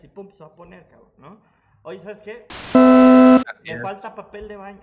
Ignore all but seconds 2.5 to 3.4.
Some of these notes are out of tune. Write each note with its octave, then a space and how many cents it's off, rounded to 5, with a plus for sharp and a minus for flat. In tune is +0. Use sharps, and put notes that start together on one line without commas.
C4 -45 E5 +0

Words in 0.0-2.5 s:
y pum, se va a poner, cabrón, ¿no? Oye, ¿sabes qué?